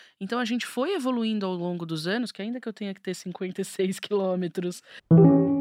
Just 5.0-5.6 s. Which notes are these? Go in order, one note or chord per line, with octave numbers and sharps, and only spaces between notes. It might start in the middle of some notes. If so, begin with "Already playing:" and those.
E3
G4
C#4